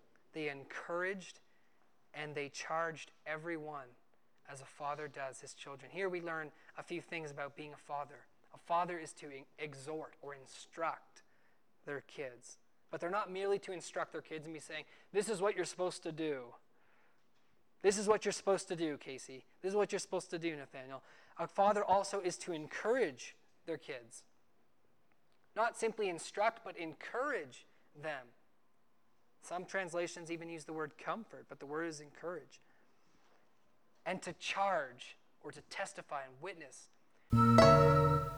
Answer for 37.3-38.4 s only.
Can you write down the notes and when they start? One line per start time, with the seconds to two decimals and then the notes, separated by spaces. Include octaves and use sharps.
37.33 A#2 A#4 E6
37.58 E1 D3 C#5 E5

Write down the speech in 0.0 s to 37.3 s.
they encouraged, and they charged everyone as a father does his children. Here we learn a few things about being a father. A father is to exhort or instruct their kids. But they're not merely to instruct their kids and be saying, This is what you're supposed to do. This is what you're supposed to do, Casey. This is what you're supposed to do, Nathaniel. A father also is to encourage their kids. Not simply instruct, but encourage them. Some translations even use the word comfort, but the word is encourage. And to charge or to testify and witness,